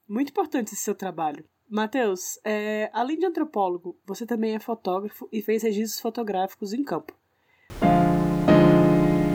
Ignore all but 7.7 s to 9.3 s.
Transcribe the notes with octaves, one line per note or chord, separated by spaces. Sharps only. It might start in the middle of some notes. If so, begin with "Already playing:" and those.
D3 F3 G#3 F4 F5
D3 F3 G#3 D#4 D#5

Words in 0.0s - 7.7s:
Muito importante esse seu trabalho. Matheus, é, além de antropólogo, você também é fotógrafo e fez registros fotográficos em campo.